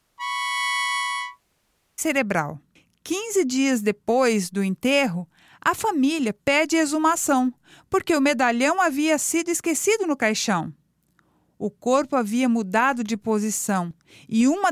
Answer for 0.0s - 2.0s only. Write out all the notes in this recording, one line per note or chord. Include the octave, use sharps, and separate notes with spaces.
B5 C#6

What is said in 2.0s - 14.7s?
cerebral. 15 dias depois do enterro, a família pede exumação, porque o medalhão havia sido esquecido no caixão. O corpo havia mudado de posição e uma